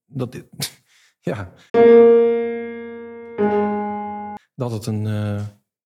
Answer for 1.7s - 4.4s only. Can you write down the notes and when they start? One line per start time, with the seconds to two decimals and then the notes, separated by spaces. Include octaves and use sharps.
1.74 A#3
3.38 G#3